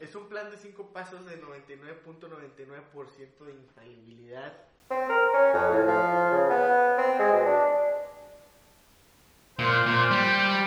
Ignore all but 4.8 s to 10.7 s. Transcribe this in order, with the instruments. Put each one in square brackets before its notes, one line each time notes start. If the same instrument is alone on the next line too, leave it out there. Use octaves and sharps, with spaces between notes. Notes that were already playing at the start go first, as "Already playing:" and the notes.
[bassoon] C4
A#4
C#4
F2
A2
F3
C#3
B3
C4
G#3
B2
D4
[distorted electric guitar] A#2 [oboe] C5
[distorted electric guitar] A#2
G3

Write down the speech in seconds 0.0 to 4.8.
Es un plan de 5 pasos de 99.99% de infalibilidad,